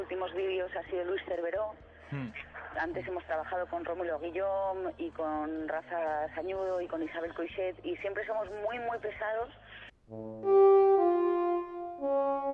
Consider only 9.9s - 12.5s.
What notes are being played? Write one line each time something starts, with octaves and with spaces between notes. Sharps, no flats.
A2
G4
F4
C#4